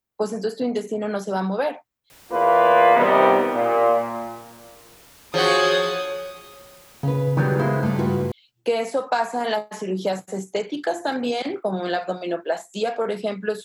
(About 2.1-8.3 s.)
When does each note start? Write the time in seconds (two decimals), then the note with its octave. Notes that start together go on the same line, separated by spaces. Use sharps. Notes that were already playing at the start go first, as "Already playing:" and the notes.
2.31 E2 A#3 F4 B4
2.97 C3 D#3 G3 B3
3.56 A#2
5.34 F3 F#4 G#4 C#5 D#6
7.03 C#3 C#4 B4
7.37 D#3 F#3 G3 B3 G4 G#4
7.59 G#3 A#3 E4 C5
7.83 G2 A3 D4
7.98 F4 F#4 B4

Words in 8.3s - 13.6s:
Que eso pasa en las cirugías estéticas también, como en la abdominoplastía, por ejemplo, es